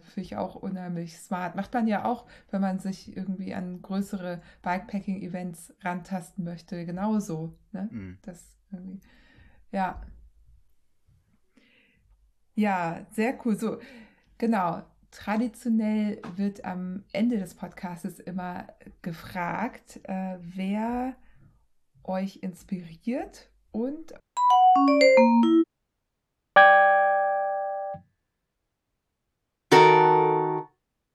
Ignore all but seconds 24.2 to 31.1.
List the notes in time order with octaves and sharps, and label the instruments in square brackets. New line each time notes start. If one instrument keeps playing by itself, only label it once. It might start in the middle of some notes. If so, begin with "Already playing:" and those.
[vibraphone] B5
F#5
C#4
D5
C5
A#3
E4
[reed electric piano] D5 G5 G#6
[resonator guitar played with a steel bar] D#3 F#4 A4 A#4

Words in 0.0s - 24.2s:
Finde ich auch unheimlich smart. Macht man ja auch, wenn man sich irgendwie an größere Bikepacking-Events rantasten möchte, genauso. Ne? Mhm. Das irgendwie, ja. Ja, sehr cool. So, genau. Traditionell wird am Ende des Podcastes immer gefragt, äh, wer euch inspiriert und